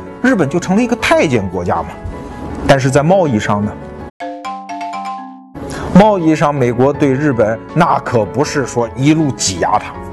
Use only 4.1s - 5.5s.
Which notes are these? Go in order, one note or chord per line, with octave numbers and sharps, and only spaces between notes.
D4 C5 F5
G3 G5 C6
D4 F5 A5
F5 A5
G3 G5 C6
G5 C6
C4